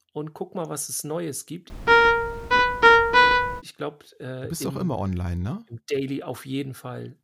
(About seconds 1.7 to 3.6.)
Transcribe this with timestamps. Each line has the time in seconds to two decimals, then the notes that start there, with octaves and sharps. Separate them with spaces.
1.88 A#4
2.51 B4
2.83 A#4
3.14 B4